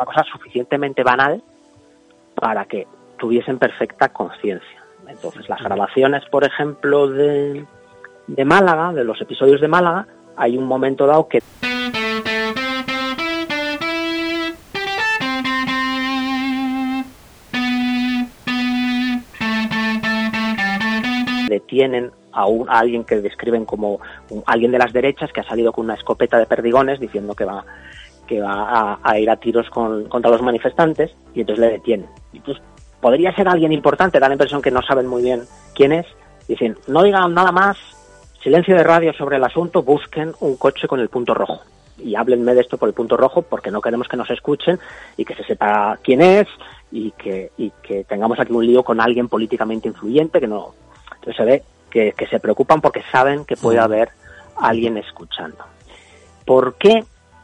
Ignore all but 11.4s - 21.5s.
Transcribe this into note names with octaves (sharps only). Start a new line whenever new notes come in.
B3
A3
A3
C4
C4
E4
D4
E4
G4
G4
A4
C4
C4
C4
B3
B3
A3
A3
A3
A3
G3
A3
B3
B3